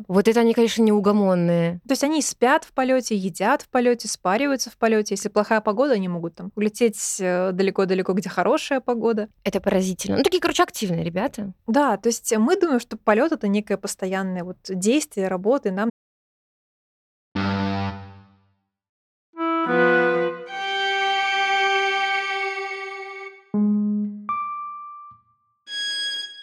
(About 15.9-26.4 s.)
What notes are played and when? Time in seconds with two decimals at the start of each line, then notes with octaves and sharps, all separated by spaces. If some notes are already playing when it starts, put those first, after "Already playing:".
17.36 G2
19.36 E4
19.67 F3 B3 B4
20.51 G4 G5 C#7
23.54 G#3
24.29 D6
25.69 G#6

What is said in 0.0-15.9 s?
Вот это они, конечно, неугомонные. То есть они спят в полете, едят в полете, спариваются в полете. Если плохая погода, они могут там улететь э, далеко-далеко, где хорошая погода. Это поразительно. Ну, такие, короче, активные ребята. Да, то есть мы думаем, что полет это некое постоянное вот действие, работа, и нам